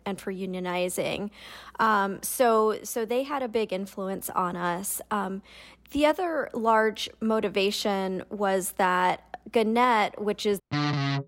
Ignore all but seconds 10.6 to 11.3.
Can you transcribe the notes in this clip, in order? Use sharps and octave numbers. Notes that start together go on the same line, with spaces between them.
D3
D3
C#3